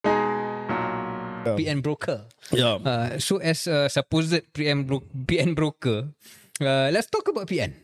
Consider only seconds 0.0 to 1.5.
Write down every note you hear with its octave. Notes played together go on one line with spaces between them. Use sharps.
B2 G#3 D#4 G#4
B1 A#2 F#3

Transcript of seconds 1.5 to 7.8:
Kita. PN broker. Yeah. Uh, so as a supposed PN, bro- PN broker, uh, let's talk about PN.